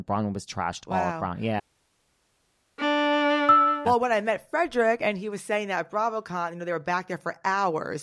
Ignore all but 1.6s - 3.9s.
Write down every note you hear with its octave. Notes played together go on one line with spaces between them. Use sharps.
D4
E6